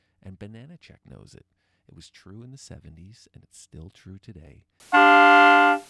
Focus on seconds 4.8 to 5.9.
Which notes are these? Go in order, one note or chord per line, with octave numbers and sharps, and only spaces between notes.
D4 G4 F5 C6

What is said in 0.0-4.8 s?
and Bananachek knows it. It was true in the 70s, and it's still true today.